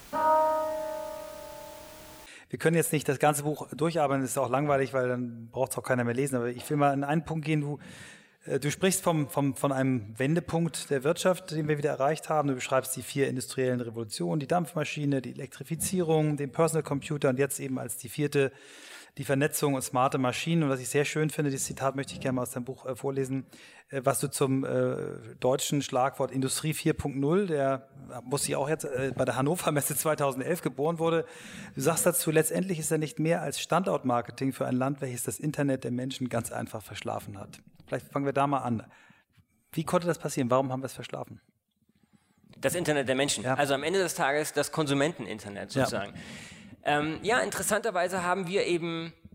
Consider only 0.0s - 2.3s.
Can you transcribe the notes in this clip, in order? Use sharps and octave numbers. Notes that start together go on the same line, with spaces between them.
D4 D#4